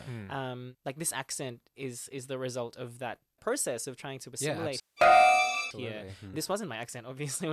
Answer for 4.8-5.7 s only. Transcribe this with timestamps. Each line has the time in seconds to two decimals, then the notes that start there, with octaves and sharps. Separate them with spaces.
5.01 D#5 F5 F#5 D6 E6